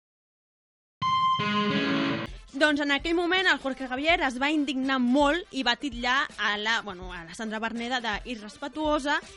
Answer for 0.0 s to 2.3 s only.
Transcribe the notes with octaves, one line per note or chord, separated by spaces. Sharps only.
C6
G#3
A2 C#4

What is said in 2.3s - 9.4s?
Doncs en aquell moment el Jorge Javier es va indignar molt i va titllar a la, bueno, a la Sandra Berneda d'irrespetuosa